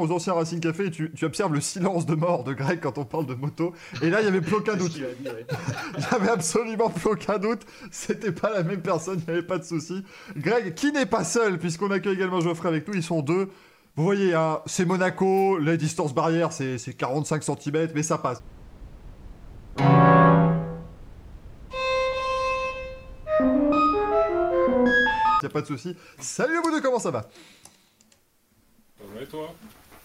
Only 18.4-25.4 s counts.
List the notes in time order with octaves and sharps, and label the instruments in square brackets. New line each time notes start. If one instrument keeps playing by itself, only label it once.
[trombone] G2 [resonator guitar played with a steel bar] C#3 [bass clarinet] E3 [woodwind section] F#3 C#4
[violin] C5
C5
[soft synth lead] D#5
C4
D4
D#6
G#4
E5
F4
C5
B3
G#6
A5
D#6